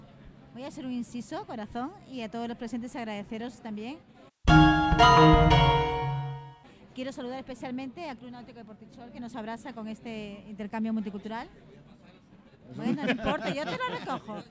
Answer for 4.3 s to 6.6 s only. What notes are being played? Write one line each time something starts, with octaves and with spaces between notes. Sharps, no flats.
D#3 C#5 F5 G#5
D#3
C#3 A#4 F5 B5 D#6
D#3
D#3
C#3 A#4 C#5 F#5 C#6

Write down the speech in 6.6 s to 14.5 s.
Quiero saludar especialmente al Club Náutico de Portichol, que nos abraza con este intercambio multicultural. Bueno, no importa, yo te lo recojo.